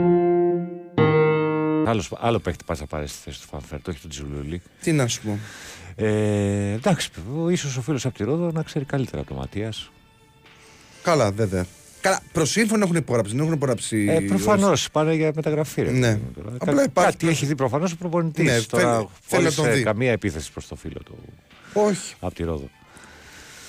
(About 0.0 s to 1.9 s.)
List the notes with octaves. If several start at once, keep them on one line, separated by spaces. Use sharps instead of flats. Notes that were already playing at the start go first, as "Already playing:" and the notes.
Already playing: F3
D#3